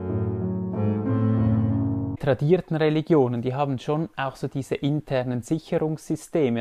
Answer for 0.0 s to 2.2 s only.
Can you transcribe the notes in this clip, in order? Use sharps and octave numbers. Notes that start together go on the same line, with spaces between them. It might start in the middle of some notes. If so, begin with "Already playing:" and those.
Already playing: F#2 A3
A2
F#3
G#2 A3
A2 C4
F#1
F#2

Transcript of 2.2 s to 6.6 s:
tradierten Religionen, die haben schon auch so diese internen Sicherungssysteme.